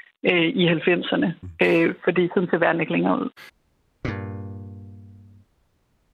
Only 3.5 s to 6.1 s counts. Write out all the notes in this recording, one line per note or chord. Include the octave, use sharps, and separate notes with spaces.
G2 A#2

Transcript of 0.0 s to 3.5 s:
øh, i 90'erne, øh, fordi sådan ser verden ikke længere ud.